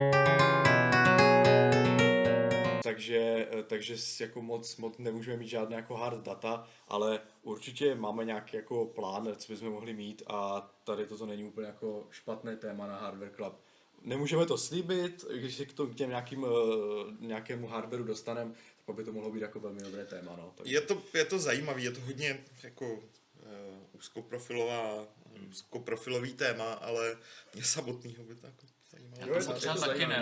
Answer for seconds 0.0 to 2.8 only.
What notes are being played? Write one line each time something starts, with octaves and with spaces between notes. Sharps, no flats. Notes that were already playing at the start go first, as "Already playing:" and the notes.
Already playing: C#3
G4
E3
F4
B2 E4
F#4
F#3
G#4
B2 G#4
A4
F#3
A#4
A#2
A#4
F3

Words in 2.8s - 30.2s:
Takže, eh, takže jako moc, moc nemůžeme mít žádné jako hard data, ale určitě máme nějaký jako plán, co bychom mohli mít a tady toto není úplně jako špatné téma na Hardware Club. Nemůžeme to slíbit, když se k, tomu, k těm nějakým, nějakému hardwareu dostaneme, tak by to mohlo být jako velmi dobré téma. No. Takže, Je to, je to zajímavý, je to hodně jako uh, úzkoprofilová, úzkoprofilový téma, ale mě samotného by to jako zajímalo. Já Jo, je to to- třeba je to taky zajímavý.